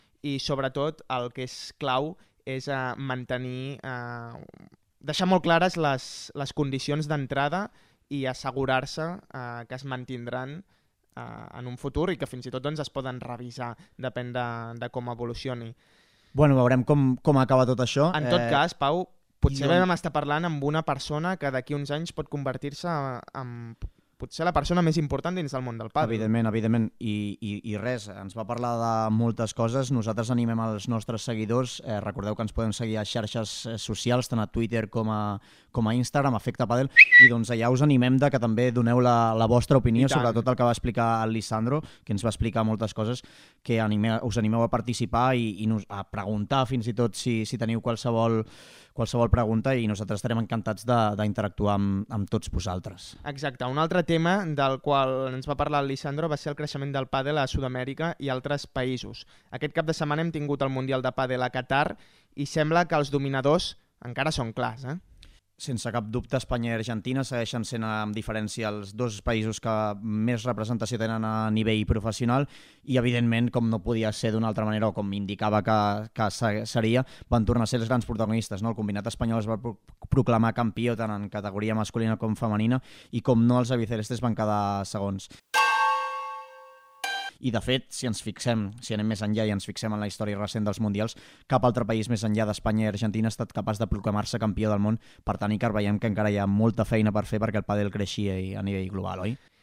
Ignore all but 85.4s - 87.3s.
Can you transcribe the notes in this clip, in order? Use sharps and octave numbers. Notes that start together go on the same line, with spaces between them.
C5 A5 A#5 C#6
G5